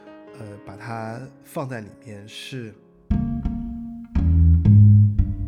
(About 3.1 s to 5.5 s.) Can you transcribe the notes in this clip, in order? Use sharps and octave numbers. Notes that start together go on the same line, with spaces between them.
C#3 A#3
A#3
E2 C#4
G#2
G2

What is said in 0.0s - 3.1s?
呃，把它放在里面？是